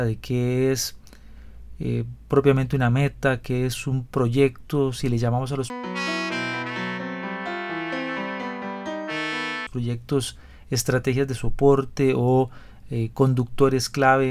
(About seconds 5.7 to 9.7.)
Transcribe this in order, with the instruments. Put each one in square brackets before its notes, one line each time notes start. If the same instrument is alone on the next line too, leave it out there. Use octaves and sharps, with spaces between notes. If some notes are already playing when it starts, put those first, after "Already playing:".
Already playing: [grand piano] B3
F#3
[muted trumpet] C#4
[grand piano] E4
[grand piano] B2 [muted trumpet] C4
[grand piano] B3
[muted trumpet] A3
[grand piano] F#3
[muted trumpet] A3 [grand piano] C4
[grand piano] G3
F4
E3
C4
G3
B3
G3
D#4
[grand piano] D#3 [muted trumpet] A3
[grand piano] B3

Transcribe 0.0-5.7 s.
de qué es eh, propiamente una meta, qué es un proyecto, si le llamamos a los